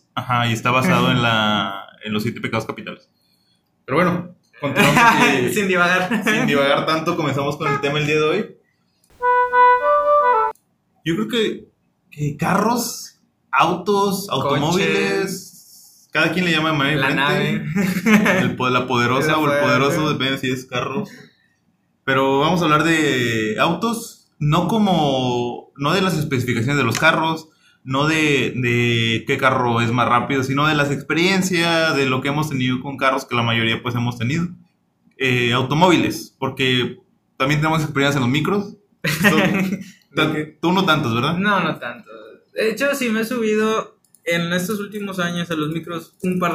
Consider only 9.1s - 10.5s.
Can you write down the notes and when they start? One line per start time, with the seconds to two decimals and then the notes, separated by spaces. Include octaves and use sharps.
9.22 B4
9.52 B4
9.82 D5
10.03 D5
10.22 B4
10.34 A4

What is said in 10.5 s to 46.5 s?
Yo creo que, que carros, autos, automóviles, cada quien le llama de manera La diferente. nave. El la poderosa La o el poderoso, depende si es carro. Pero vamos a hablar de autos, no como, no de las especificaciones de los carros, no de, de qué carro es más rápido, sino de las experiencias, de lo que hemos tenido con carros que la mayoría pues hemos tenido. Eh, automóviles, porque también tenemos experiencia en los micros. Son- tan- tú no tantos, ¿verdad? No, no tanto. De hecho, sí me he subido en estos últimos años a los micros un par